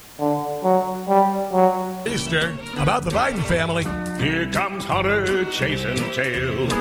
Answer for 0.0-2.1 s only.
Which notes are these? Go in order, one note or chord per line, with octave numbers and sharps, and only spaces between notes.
D3
F#3
G3
F#3